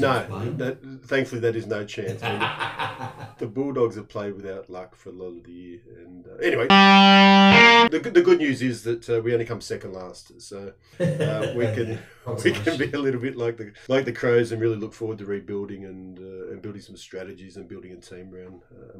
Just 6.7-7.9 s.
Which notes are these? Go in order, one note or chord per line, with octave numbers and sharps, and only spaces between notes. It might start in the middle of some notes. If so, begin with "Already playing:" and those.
Already playing: G3
A#3